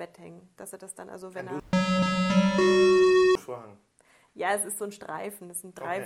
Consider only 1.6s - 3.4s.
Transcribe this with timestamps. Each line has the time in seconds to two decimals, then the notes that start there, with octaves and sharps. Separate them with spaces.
1.73 F#3
2.02 F#3
2.30 G3
2.58 F#4